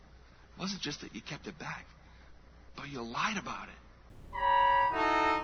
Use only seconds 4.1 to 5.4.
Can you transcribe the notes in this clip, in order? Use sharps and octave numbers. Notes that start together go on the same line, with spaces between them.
G4 C#5 A#5 B5
D#4 E4 F#4 A4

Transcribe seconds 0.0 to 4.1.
It wasn't just that you kept it back, but you lied about it.